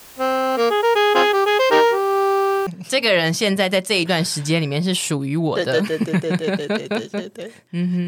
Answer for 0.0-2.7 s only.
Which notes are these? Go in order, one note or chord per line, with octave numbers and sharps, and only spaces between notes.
C4
A#3
G#4
A#4
G#4
C4 F4 G#4
G4
G#4
C5
D#4 G4 A#4
G4